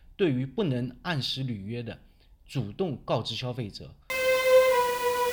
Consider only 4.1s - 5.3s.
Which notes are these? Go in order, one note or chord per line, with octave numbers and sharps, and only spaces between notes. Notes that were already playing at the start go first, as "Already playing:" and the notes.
Already playing: C5
B4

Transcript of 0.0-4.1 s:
对于不能按时履约的，主动告知消费者，